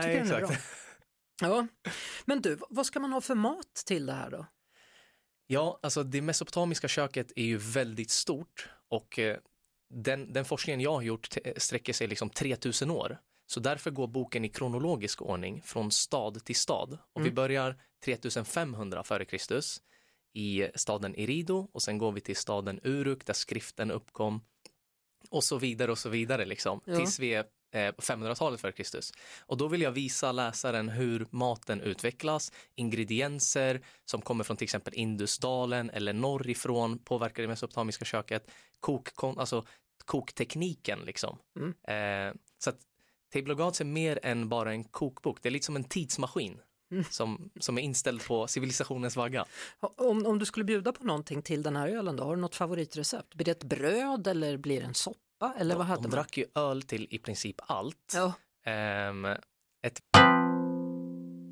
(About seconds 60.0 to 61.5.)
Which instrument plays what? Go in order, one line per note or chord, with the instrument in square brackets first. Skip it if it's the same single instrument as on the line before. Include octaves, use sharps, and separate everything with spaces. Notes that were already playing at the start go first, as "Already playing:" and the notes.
[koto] F3 C4 B4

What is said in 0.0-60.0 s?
tycker exakt. Den är bra. Ja, men du, vad ska man ha för mat till det här då? Ja, alltså det mesopotamiska köket är ju väldigt stort och eh, den, den forskningen jag har gjort sträcker sig liksom 3000 år. Så därför går boken i kronologisk ordning från stad till stad. Och mm. vi börjar 3500 f.Kr. i staden Erido och sen går vi till staden Uruk där skriften uppkom och så vidare och så vidare liksom. Ja. Tills vi är på 500-talet före Kristus. Och då vill jag visa läsaren hur maten utvecklas, ingredienser som kommer från till exempel Indusdalen eller norrifrån påverkar det mesopotamiska köket, kokkon, alltså koktekniken liksom. Mm. Eh, så att Table of Gods är mer än bara en kokbok, det är lite som en tidsmaskin. Mm. Som, som är inställd på civilisationens vagga. Om, om du skulle bjuda på någonting till den här ölen då, har du något favoritrecept? Blir det ett bröd eller blir det en soppa? Eller vad hade De man? drack ju öl till i princip allt. Ja. Ehm, ett